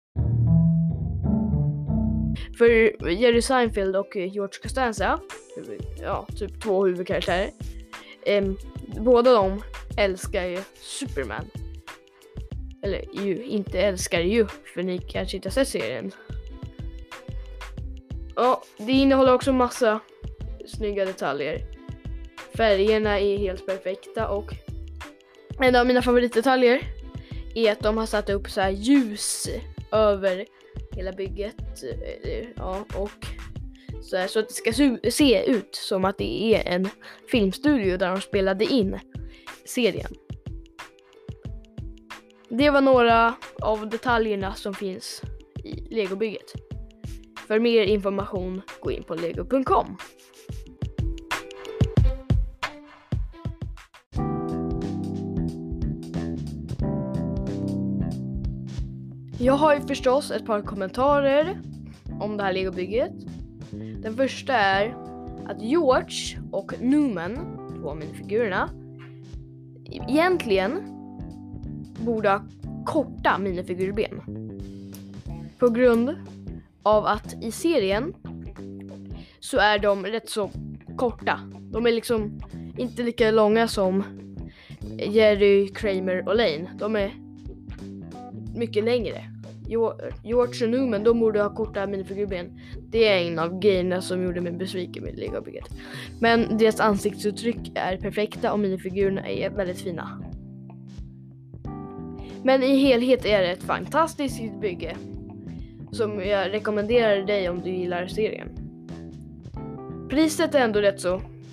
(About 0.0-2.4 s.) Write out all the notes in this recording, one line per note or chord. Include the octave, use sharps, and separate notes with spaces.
D#1 D2 A#2
E3
F#1 C#2
D2 C#3 G3 A3
D3
B1 F#2 D#3 A3